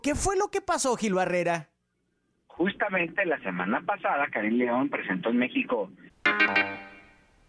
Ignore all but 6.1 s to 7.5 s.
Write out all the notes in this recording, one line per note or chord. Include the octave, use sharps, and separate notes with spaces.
G#3 D4 F4
D#4 G4
G2
D#4 G4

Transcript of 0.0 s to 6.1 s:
¿Qué fue lo que pasó, Gil Barrera? Justamente la semana pasada, Karim León presentó en México